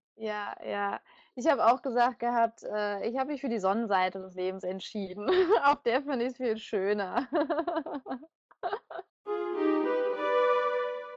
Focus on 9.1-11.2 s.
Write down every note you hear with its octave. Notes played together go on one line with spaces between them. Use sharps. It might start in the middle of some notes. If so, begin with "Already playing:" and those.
F4 G#4
D#4 G4
G4 B4
B4 D5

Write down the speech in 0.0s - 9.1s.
Ja, ja. Ich habe auch gesagt gehabt, äh, ich habe mich für die Sonnenseite des Lebens entschieden. Auf der finde ich es viel schöner.